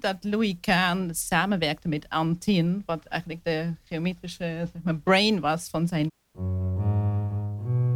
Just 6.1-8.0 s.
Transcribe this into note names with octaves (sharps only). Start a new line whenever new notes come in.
F#2
G#2
B2